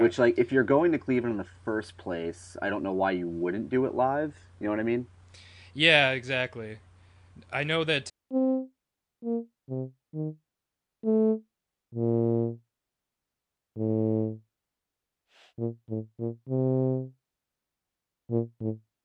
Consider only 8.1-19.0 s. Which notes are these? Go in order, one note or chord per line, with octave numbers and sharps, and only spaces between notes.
C4
A#3
C3
D#3
A3
A#2
A2
A#2
A2
A#2
C3
A#2
A2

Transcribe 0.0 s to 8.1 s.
Which, like, if you're going to Cleveland in the first place, I don't know why you wouldn't do it live. You know what I mean? Yeah, exactly. I know that.